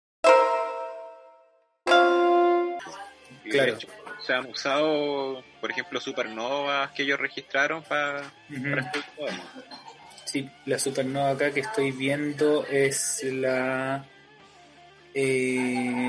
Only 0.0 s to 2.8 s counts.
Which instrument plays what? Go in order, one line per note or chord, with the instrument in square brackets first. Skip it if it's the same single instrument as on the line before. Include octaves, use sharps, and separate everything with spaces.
[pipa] A#4 C5 E5
[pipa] C4 C#4 F5 [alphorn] F4